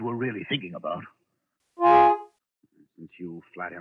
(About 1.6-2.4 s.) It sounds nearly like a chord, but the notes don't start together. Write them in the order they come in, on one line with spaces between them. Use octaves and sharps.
F4 G#5 G#4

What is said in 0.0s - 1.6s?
you were really thinking about.